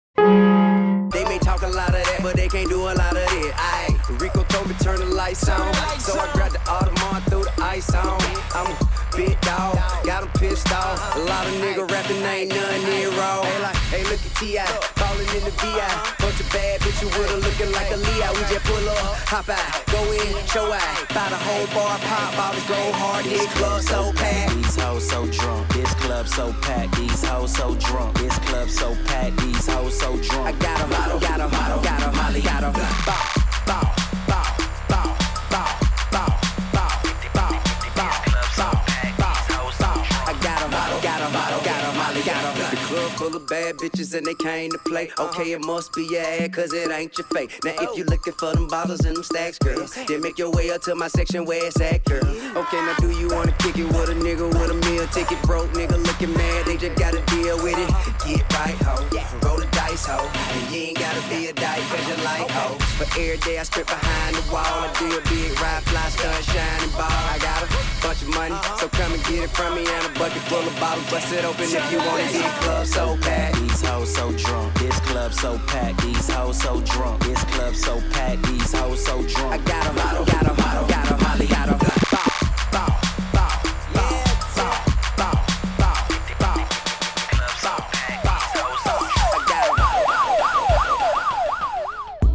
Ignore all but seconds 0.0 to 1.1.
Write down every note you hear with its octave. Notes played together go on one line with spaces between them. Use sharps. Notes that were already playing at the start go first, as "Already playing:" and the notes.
F3 G3 G#4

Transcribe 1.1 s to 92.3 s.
They may talk a lot of that, but they can't do a lot of it. Aye, Rico told me turn the lights on. So I grabbed the Audemars, threw the ice on. I'm a big dog, got 'em pissed off. A lot of nigga rapping ain't none near raw. Hey, like, hey, look at T.I. Ballin' in the VI. Bunch of bad bitches with her looking like a Leo. We just pull up, hop out, go in, show out. Buy the whole bar, pop bottles, go hard, hit club so packed. These hoes so drunk, this club so packed. These hoes so drunk, this club so packed. These hoes so drunk. I got 'em, got 'em, got 'em, Molly got 'em. Bow, bow, bow, bow, full of bad bitches and they came to play. Okay, it must be your ad, cause it ain't your fake. Now if you looking for them bottles and them stacks, girl, then make your way up to my section where it's at, girl. Oh, okay, now do you wanna kick it with a nigga with a meal ticket? Broke nigga looking mad, they just gotta deal with it. Get right, ho. Roll the dice, ho. And you ain't gotta be a dyke cause you like ho. But every day I strip behind the wall. I do a big ride, fly, stunt, shining ball. I got a bunch of money, so come and get it from me. And a bucket full of bottles, bust it open if you it. Hit club so packed. These hoes so drunk, this club so packed. These hoes so drunk, this club so packed. These hoes so drunk. I got got 'em, got 'em, got 'em, Molly got 'em.